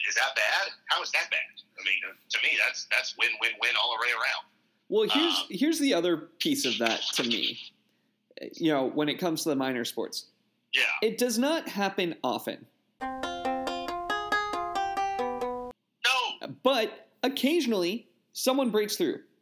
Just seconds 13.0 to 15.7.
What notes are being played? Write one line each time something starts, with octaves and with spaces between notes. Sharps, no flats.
C4
F4
C4
F4
F4
G#4
G#4
F4
G4
G4
B3
B3